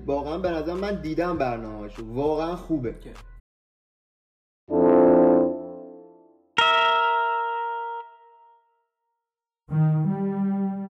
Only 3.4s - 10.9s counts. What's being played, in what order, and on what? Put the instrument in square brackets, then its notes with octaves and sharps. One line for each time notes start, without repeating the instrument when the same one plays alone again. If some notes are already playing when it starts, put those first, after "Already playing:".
[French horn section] F2 C4 D4 E4 F4 A4
[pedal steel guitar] A#4 E5
[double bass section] D#3
G3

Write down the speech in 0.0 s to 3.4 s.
واقعا به نظر من دیدم برنامهشو واقعا خوبه.